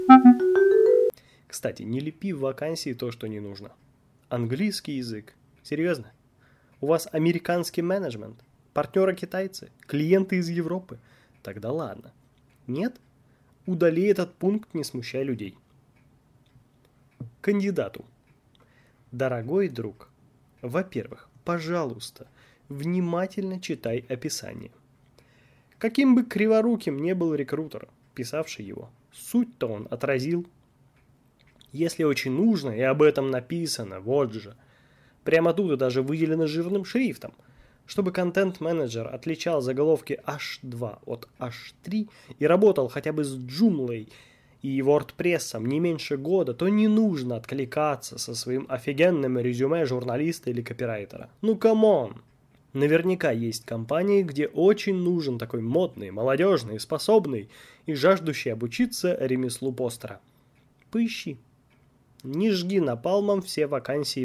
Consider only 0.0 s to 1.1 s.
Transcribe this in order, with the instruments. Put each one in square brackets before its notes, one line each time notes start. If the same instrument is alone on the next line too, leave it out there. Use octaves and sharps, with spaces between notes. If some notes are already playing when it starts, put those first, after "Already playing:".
Already playing: [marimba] F#4
[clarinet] C4
B3
[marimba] F#4
G4
A4
B4